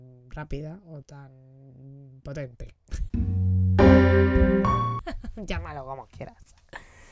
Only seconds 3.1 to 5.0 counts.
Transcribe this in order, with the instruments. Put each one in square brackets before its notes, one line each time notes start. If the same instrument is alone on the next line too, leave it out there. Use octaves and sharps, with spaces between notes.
[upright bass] F#2
[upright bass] F2 F3 [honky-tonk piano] G3 C4
[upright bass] F3
[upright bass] A#2 [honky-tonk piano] C#6